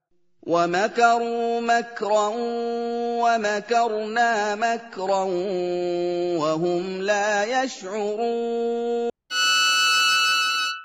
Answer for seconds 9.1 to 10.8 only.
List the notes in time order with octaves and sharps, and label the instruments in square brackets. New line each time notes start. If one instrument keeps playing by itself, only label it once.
[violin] E6 F#6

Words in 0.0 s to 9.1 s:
ومكروا مكرا ومكرنا مكرا وهم لا يشعرون.